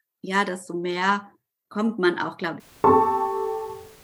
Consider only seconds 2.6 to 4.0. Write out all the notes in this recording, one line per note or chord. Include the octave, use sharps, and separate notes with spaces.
G4 A4 A5 C#6